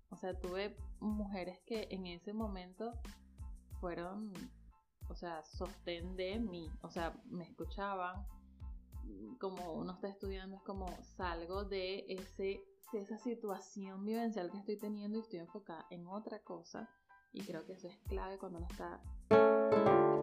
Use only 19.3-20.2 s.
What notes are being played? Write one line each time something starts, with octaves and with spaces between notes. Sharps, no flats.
A3 C#4 A4
G#3 E4 A4
D3 F4 G4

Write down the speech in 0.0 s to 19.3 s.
O sea, tuve mujeres que en ese momento fueron, o sea, sostén de mí. O sea, me escuchaban. Como uno está estudiando, es como salgo de, ese, de esa situación vivencial que estoy teniendo y estoy enfocada en otra cosa. Y creo que eso es clave cuando uno está